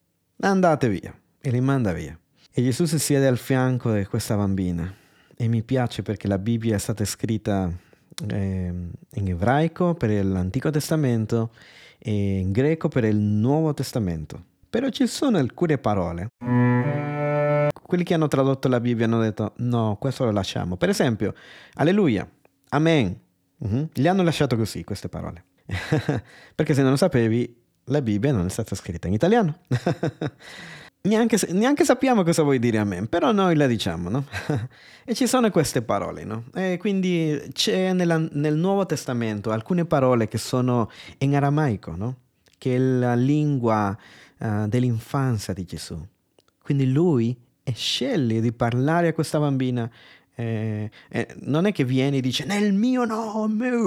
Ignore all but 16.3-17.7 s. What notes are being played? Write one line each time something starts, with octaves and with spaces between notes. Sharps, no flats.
B2
D3